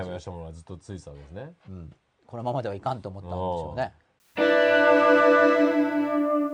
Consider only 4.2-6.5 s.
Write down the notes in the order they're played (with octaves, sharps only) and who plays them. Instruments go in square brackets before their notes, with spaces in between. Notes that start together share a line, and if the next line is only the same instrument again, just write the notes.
[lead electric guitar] D4 [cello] E4 [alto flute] B4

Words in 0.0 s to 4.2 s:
やもやしたものがずっとついてたわけですねうん。このままではいかんと思ったんでしょうね。